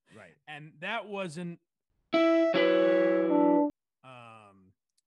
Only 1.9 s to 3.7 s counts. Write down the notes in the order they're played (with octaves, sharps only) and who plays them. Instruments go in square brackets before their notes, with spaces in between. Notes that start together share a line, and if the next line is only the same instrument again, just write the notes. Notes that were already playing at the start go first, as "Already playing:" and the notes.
[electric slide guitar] E4 [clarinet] E5
[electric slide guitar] F#3 E4 B4 [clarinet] C#5
[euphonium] D4